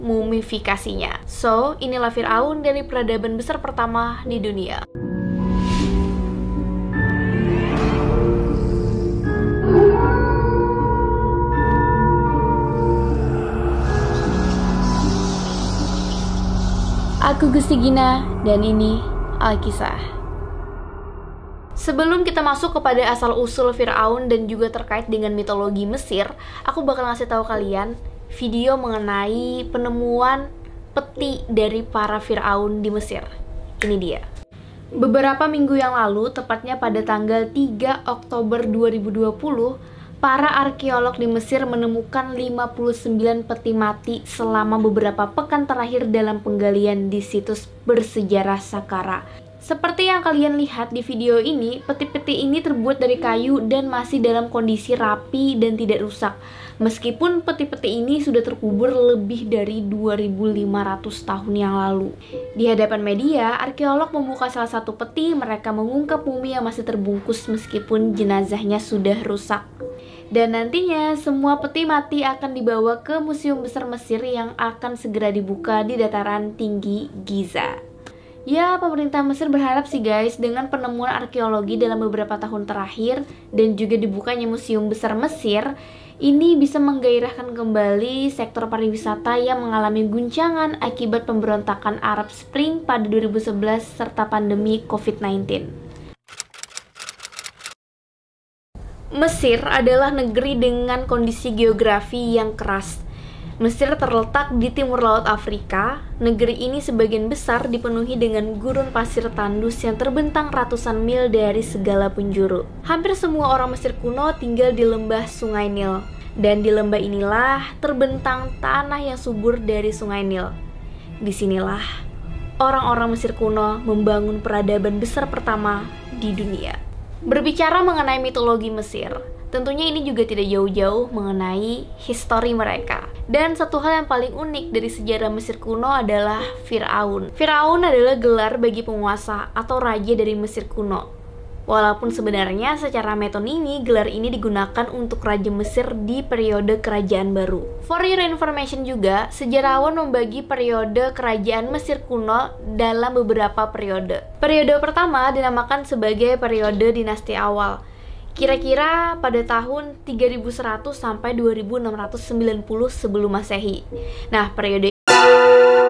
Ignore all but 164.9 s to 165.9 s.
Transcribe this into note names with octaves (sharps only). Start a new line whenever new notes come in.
B3 F4 F#4 B4 A5 F6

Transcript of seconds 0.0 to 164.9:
mumifikasinya. So, inilah Firaun dari peradaban besar pertama di dunia. Aku Gusti Gina dan ini Alkisah. Sebelum kita masuk kepada asal-usul Fir'aun dan juga terkait dengan mitologi Mesir, aku bakal ngasih tahu kalian video mengenai penemuan peti dari para Fir'aun di Mesir. Ini dia. Beberapa minggu yang lalu, tepatnya pada tanggal 3 Oktober 2020, para arkeolog di Mesir menemukan 59 peti mati selama beberapa pekan terakhir dalam penggalian di situs bersejarah Saqqara. Seperti yang kalian lihat di video ini, peti-peti ini terbuat dari kayu dan masih dalam kondisi rapi dan tidak rusak. Meskipun peti-peti ini sudah terkubur lebih dari 2500 tahun yang lalu. Di hadapan media, arkeolog membuka salah satu peti, mereka mengungkap mumi yang masih terbungkus meskipun jenazahnya sudah rusak. Dan nantinya semua peti mati akan dibawa ke Museum Besar Mesir yang akan segera dibuka di dataran tinggi Giza. Ya, pemerintah Mesir berharap sih guys dengan penemuan arkeologi dalam beberapa tahun terakhir dan juga dibukanya Museum Besar Mesir, ini bisa menggairahkan kembali sektor pariwisata yang mengalami guncangan akibat pemberontakan Arab Spring pada 2011 serta pandemi COVID-19. Mesir adalah negeri dengan kondisi geografi yang keras. Mesir terletak di timur laut Afrika. Negeri ini sebagian besar dipenuhi dengan gurun pasir tandus yang terbentang ratusan mil dari segala penjuru. Hampir semua orang Mesir kuno tinggal di lembah Sungai Nil. Dan di lembah inilah terbentang tanah yang subur dari Sungai Nil. Di sinilah orang-orang Mesir kuno membangun peradaban besar pertama di dunia. Berbicara mengenai mitologi Mesir, tentunya ini juga tidak jauh-jauh mengenai histori mereka. Dan satu hal yang paling unik dari sejarah Mesir kuno adalah Firaun. Firaun adalah gelar bagi penguasa atau raja dari Mesir kuno. Walaupun sebenarnya secara metonimi gelar ini digunakan untuk Raja Mesir di periode Kerajaan Baru. For your information juga, sejarawan membagi periode Kerajaan Mesir kuno dalam beberapa periode. Periode pertama dinamakan sebagai periode dinasti awal, kira-kira pada tahun 3100 sampai 2690 sebelum Masehi. Nah, periode